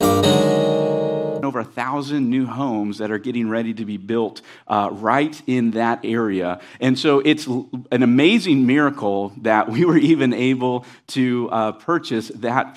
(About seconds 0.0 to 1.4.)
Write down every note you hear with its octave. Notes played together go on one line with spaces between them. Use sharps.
A#1 G2 F5 D6
D3 D#3 F#3 G#3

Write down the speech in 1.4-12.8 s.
over a thousand new homes that are getting ready to be built uh, right in that area. And so, it's an amazing miracle that we were even able to uh, purchase that